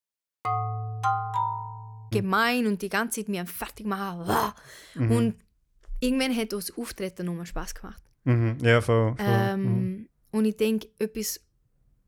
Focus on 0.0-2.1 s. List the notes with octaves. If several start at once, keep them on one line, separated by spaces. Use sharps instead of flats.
A2 F#5 D#6
G5 C6 D#6 F6
A#5 B5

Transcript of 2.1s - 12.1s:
gemein und die ganze Zeit mich am fertig machen. Mhm. Und irgendwann hat das Auftreten nur Spaß gemacht. Mhm. Ja, voll. voll. Ähm, mhm. Und ich denke, etwas,